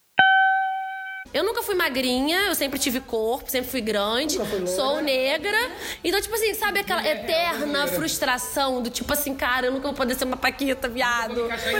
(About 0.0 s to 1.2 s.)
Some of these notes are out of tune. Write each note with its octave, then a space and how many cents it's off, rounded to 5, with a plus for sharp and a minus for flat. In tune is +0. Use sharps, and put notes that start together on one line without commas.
G5 -40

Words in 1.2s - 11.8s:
Eu nunca fui magrinha, eu sempre tive corpo, sempre fui grande, sou negra. Então, tipo assim, sabe aquela eterna frustração do tipo assim, cara, eu nunca vou poder ser uma Paquita, viado.